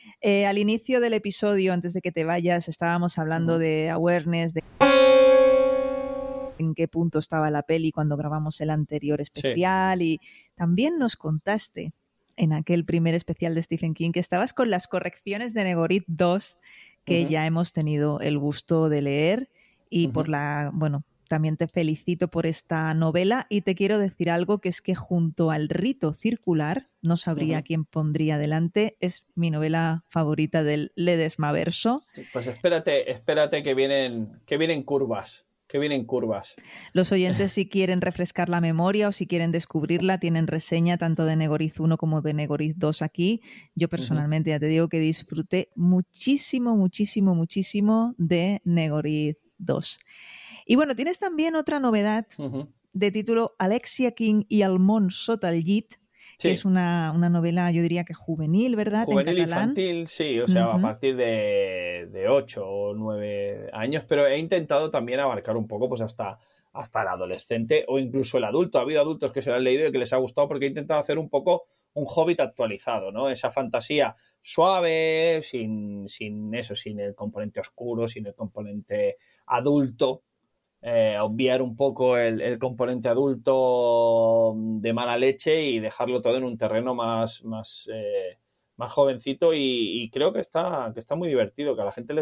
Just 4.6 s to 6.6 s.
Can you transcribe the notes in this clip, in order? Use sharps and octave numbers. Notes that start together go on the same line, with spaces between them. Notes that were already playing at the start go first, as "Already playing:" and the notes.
C4 C#4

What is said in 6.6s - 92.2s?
en qué punto estaba la peli cuando grabamos el anterior especial y también nos contaste en aquel primer especial de Stephen King que estabas con las correcciones de Negorit 2 que ya hemos tenido el gusto de leer y por la, bueno, también te felicito por esta novela y te quiero decir algo que es que junto al rito circular, no sabría quién pondría delante, es mi novela favorita del Ledesma-verso. Pues espérate, espérate que vienen, que vienen curvas que vienen curvas. Los oyentes, si quieren refrescar la memoria o si quieren descubrirla, tienen reseña tanto de Negoriz 1 como de Negoriz 2 aquí. Yo personalmente ya te digo que disfruté muchísimo, muchísimo, muchísimo de Negoriz 2. Y bueno, tienes también otra novedad de título Alexia King y Almón Sotaljit, que es una, novela, yo diría que juvenil, ¿verdad? Juvenil infantil, sí, o sea, a partir de, de 8 o 9 años, pero he intentado también abarcar un poco pues hasta, hasta el adolescente o incluso el adulto. Ha habido adultos que se lo han leído y que les ha gustado porque he intentado hacer un poco un hobbit actualizado, ¿no? Esa fantasía suave, sin, sin eso, sin el componente oscuro, sin el componente adulto, eh, obviar un poco el, componente adulto de mala leche y dejarlo todo en un terreno más, más, eh, más jovencito y, creo que está, que está muy divertido, que a la gente le